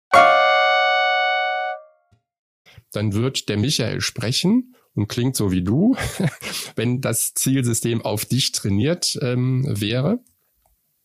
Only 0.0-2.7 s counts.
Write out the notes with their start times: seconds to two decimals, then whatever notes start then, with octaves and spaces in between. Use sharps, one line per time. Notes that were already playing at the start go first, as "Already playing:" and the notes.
0.14 C#5 D#5 F5 F#5 C#6 D6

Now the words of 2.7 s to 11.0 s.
Dann wird der Michael sprechen und klingt so wie du, wenn das Zielsystem auf dich trainiert ähm, wäre.